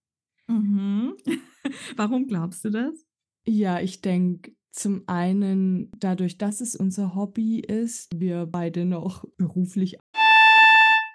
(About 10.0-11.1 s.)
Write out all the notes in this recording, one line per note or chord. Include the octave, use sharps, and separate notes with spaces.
A5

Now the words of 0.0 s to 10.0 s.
Mhm. Warum glaubst du das? Ja, ich denke, zum einen dadurch, dass es unser Hobby ist, wir beide noch beruflich